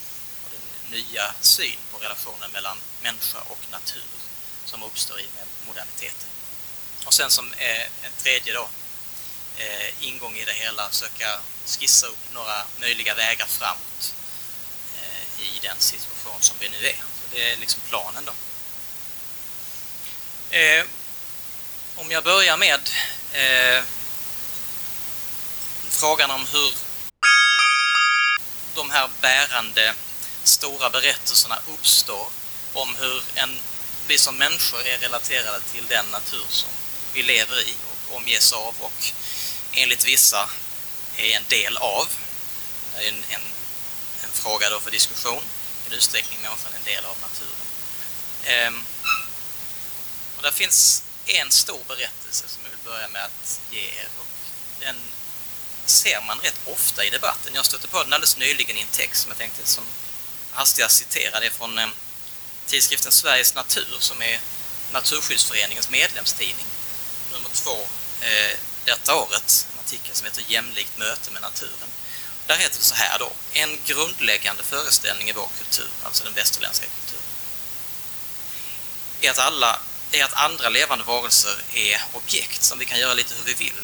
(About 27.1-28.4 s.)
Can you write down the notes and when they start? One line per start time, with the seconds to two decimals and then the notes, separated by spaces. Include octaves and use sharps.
27.23 D#6 F6 G#6 C#7 D#7 G7
27.59 D#6 C#7 D7
27.95 D#6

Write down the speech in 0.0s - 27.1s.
och den nya syn på relationen mellan människa och natur som uppstår i moderniteten. Och sen som eh, en tredje då, eh, ingång i det hela söka skissa upp några möjliga vägar framåt i den situation som vi nu är. Så det är liksom planen då. Om jag börjar med eh, frågan om hur